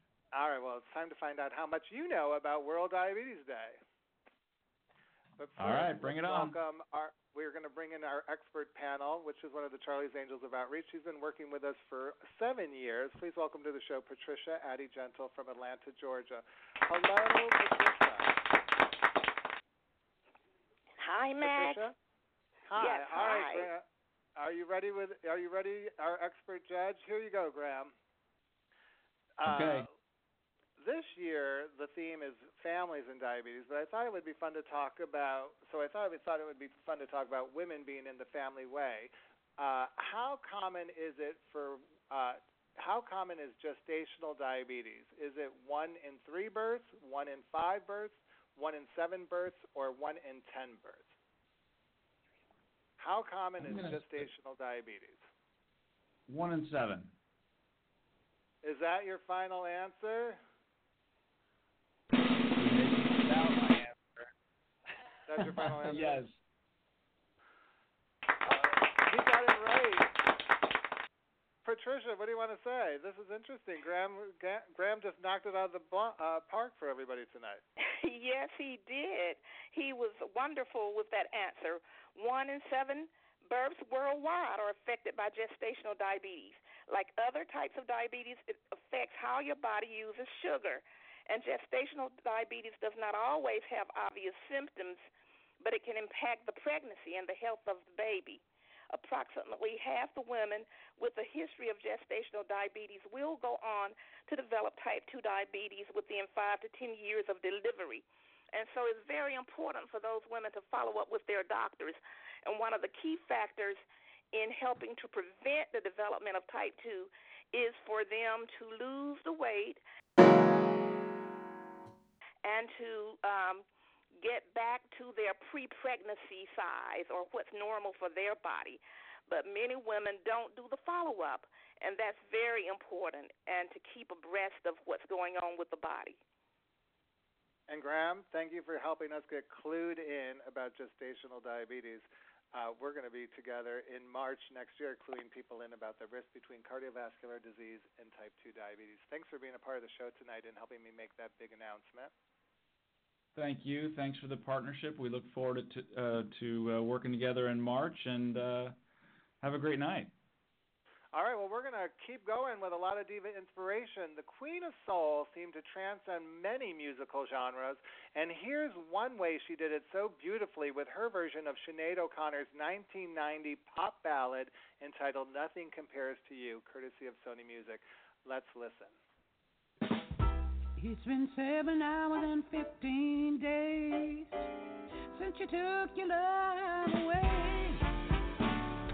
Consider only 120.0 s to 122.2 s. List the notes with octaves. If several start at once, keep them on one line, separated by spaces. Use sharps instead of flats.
C#3 E3 F#3 G#3 A#3 C#4